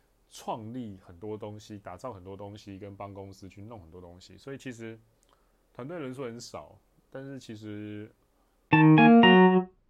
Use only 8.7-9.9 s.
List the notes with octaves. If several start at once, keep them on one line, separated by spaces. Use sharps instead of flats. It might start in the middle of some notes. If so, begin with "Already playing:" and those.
D#3 A5
A#3 G#5
F#3 A#5